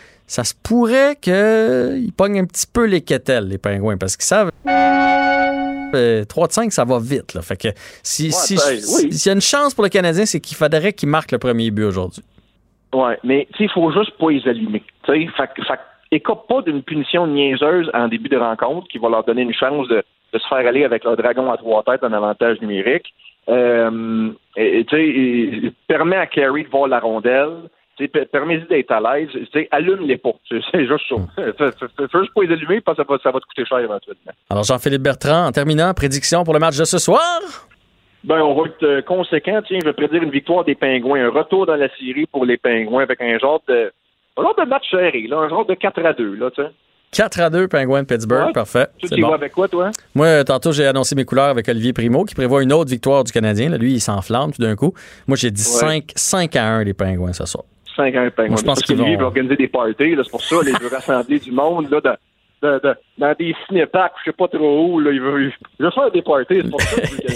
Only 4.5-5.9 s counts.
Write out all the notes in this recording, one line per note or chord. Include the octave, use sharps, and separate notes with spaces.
C#4 F#5